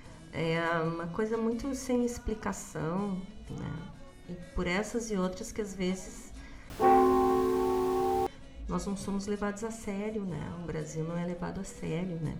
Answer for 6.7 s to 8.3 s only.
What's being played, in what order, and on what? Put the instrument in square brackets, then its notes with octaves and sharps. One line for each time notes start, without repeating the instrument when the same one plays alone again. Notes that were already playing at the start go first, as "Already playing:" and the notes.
[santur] A3 C4 F#4